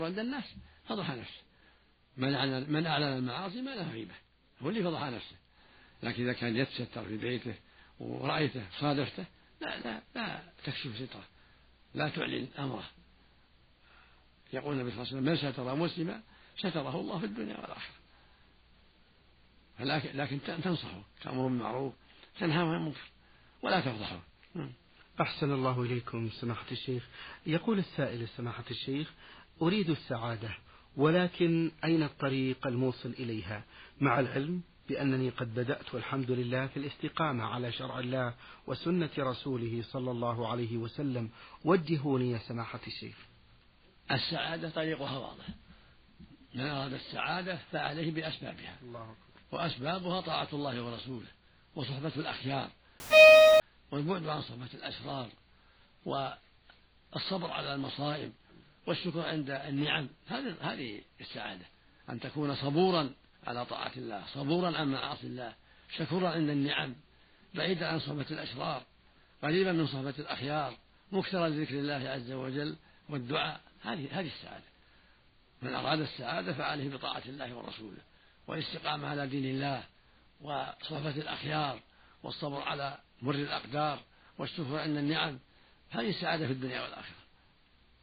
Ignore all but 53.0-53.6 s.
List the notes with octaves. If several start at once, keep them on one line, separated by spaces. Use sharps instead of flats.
D#5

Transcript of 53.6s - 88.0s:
والبعد عن صحبة الأشرار والصبر على المصائب والشكر عند النعم. هذه السعادة. أن تكون صبورا على طاعة الله صبورا عن معاصي الله شكورا عند النعم بعيدا عن صحبة الأشرار قريبا من صحبة الأخيار مكثرا لذكر الله عز وجل والدعاء. هذه هذه السعادة. من أراد السعادة فعليه بطاعة الله ورسوله والاستقامة على دين الله وصحبة الأخيار والصبر على مر الأقدار والشكر عند النعم. هذه السعادة في الدنيا والآخرة.